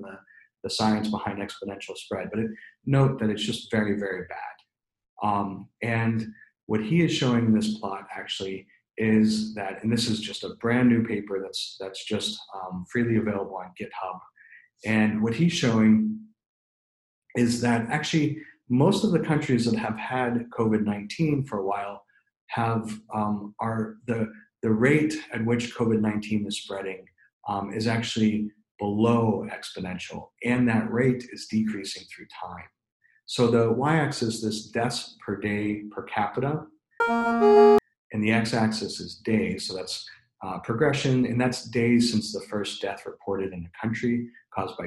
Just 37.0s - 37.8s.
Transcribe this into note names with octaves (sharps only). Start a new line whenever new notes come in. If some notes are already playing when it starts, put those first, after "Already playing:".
Already playing: A#4
A#3
A#3
G#4
A#3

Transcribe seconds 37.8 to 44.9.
and the x-axis is days. So that's uh, progression, and that's days since the first death reported in the country caused by